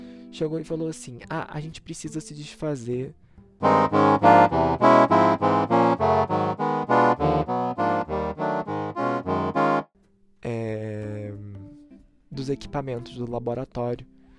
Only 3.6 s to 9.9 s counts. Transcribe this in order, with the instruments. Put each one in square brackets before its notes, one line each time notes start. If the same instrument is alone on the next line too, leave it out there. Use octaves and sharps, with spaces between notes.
[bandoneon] G2 D#3 G#3 C4 D#4
G#2 D#3 G#3 C#4
G#2 F3 A#3 D4 F4
E2 C3 E3
B2 G#3 C#4 E4
G#2 F3 G#3 C4 E4
G#2 E3 G#3 C4
A#2 F3 A#3 C#4
F#2 C#3 F#3 A3
G#2 D#3 F#3
D#3 G#3 B3
B2 G#3 B3 D4 F4
D#2 D3 F3
B2 F#3 B3
G#2 F3 A#3 D4 F4
D#2 D#3 G3
D#3 F#3 A3 D4
G#2 D#3 G#3
B2 G#3 C#4 F4
F#2 D#3 G#3
D#3 G#3 C#4 F4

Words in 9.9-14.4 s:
é, dos equipamentos do laboratório,